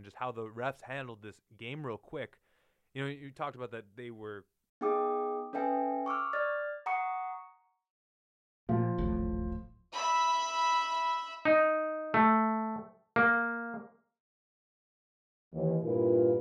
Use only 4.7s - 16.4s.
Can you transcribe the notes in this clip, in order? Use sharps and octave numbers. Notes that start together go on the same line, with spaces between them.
B3 D#4 G#4 G5 D6 D#6
C#4 A4 B4 E5 G5 G#5
C#6 D6 E6 F6
D5 F6 A6
F#5 A#5 C#6 D#6 C#7
A#2 F3
D1 G#1 A2
E5 B5
D#4
A3
A#3
D#2 E3
G2 A#2 E4 F4 A#4 B4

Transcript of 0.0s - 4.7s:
just how the refs handled this game real quick. You know, you talked about that they were